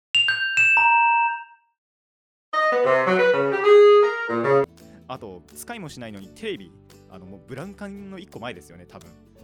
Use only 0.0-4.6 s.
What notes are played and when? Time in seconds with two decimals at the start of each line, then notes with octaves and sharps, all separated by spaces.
0.15 F7
0.28 G6
0.57 E7
0.77 A#5
2.53 D#5
2.71 B3
2.84 C3
3.06 F#3
3.19 B4
3.32 C#3
3.51 G4
3.64 G#4
4.02 A#4
4.28 A#2
4.43 C#3